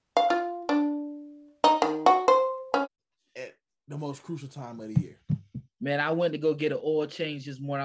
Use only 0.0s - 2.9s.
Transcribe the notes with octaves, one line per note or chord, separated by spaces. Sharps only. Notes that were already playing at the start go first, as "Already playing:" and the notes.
F5
F4
D4
D#4
D#3
F#4
C5
C#4